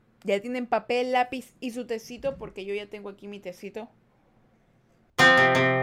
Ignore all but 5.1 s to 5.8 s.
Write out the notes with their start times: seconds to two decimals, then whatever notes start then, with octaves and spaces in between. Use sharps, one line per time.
5.18 F3 C4
5.37 C3
5.55 C3